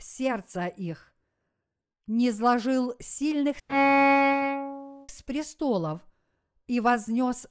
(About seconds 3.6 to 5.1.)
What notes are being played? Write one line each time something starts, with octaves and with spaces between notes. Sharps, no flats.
C#4